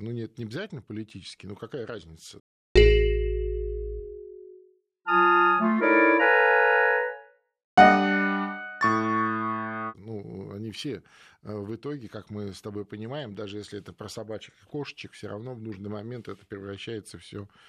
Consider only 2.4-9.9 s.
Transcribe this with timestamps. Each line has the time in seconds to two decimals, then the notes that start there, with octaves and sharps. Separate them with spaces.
2.76 A1 F#4 G#4
5.07 F#3 F4 G#5 A5 D#6 F6
5.60 A3 F4
5.81 D#4 E4 A4 A#4 C#5 D5
6.19 A4 B4 C#5 F5 G#5 A#5
7.77 G3 D4 D#5 F#5 F#6
8.81 A2 C#6 A6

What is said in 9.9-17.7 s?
Ну, они все э, в итоге, как мы с тобой понимаем, даже если это про собачек и кошечек, все равно в нужный момент это превращается все